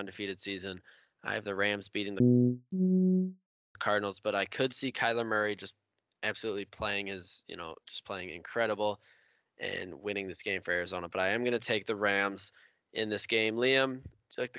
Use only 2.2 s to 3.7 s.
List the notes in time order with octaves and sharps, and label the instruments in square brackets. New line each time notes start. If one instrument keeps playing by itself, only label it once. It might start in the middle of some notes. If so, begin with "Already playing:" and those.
Already playing: [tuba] B2
F#3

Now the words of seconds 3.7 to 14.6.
Cardinals, but I could see Kyler Murray just absolutely playing his, you know, just playing incredible and winning this game for Arizona. But I am going to take the Rams in this game. Liam, like the